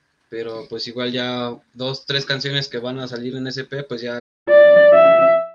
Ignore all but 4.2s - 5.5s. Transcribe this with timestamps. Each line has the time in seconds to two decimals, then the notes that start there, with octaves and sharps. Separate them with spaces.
4.49 D5
4.94 E5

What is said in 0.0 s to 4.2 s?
Pero pues igual ya dos, tres canciones que van a salir en SP, pues ya